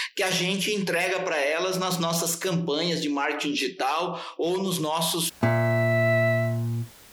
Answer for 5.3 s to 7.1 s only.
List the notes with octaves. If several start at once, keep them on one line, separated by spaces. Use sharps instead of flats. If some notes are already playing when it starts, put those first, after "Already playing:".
A#2 E5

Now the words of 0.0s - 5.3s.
que a gente entrega para elas nas nossas campanhas de marketing digital ou nos nossos